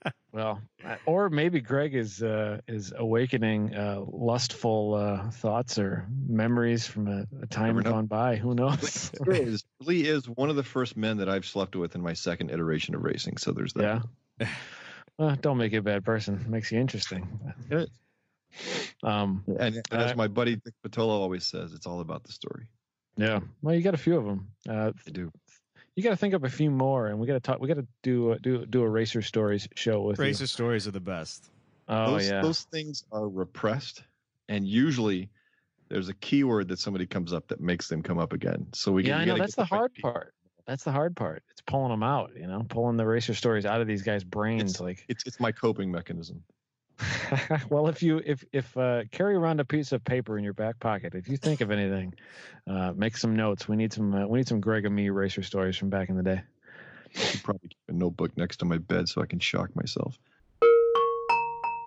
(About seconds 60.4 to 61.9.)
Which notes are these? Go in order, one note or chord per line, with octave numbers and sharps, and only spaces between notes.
A#4
C#6
A#5
A#5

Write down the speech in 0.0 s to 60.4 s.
well or maybe greg is uh is awakening uh lustful uh thoughts or memories from a, a time Never know. gone by who knows Lee is, Lee is one of the first men that I've slept with in my second iteration of racing. So there's that. yeah uh, don't make you a bad person makes you interesting It um And, and Uh, as my buddy Dick Patolo always says, it's all about the story. yeah well you got a few of them uh I do. You got to think up a few more and we got to talk we got to do a, do do a racer stories show with you. Racer stories are the best. oh those, yeah those things are repressed, and usually there's a keyword that somebody comes up that makes them come up again. So we yeah we i know that's get the hard people. part that's the hard part it's pulling them out you know pulling the racer stories out of these guys brains like It's it's my coping mechanism. well, if you if if uh, carry around a piece of paper in your back pocket, if you think of anything, uh, make some notes. We need some uh, we need some Greg and me racer stories from back in the day. I should probably keep a notebook next to my bed so I can shock myself.